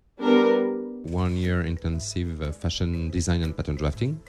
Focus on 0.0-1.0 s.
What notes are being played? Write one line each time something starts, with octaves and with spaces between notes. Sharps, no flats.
G3 B3 D4 A#4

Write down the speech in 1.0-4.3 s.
One year intensive uh, fashion design and pattern drafting.